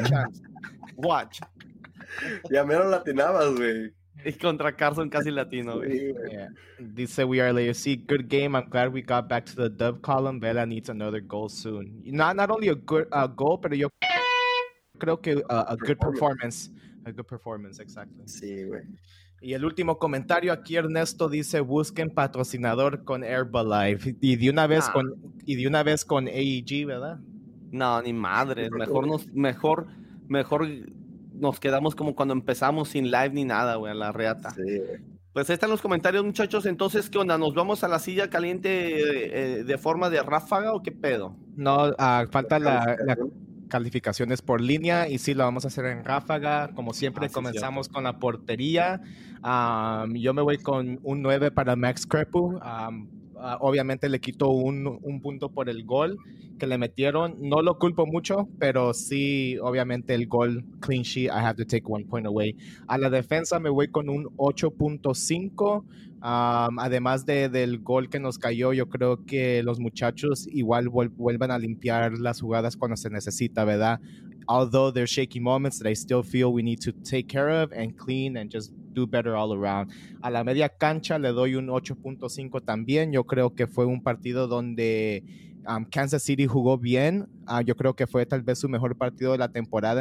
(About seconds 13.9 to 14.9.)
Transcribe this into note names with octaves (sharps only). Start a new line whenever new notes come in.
F#5
F4
B4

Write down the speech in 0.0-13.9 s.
Chance. Watch. Ya menos latinabas, güey. Y contra Carson casi latino, güey. Yeah. Dice We Are LAFC. Good game. I'm glad we got back to the dub column. Vela needs another goal soon. Not not only a good uh, goal, pero yo